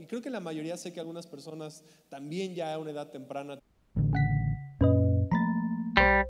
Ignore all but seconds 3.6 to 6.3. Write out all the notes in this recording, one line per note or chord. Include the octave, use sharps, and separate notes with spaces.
A1 D3
C#3 F#5 B6
F#2 A#2 C#4 B4 D#5
F3 A3 A#3 A#5 B5 A6
B1 G3 C5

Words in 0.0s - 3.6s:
Y creo que la mayoría, sé que algunas personas también ya a una edad temprana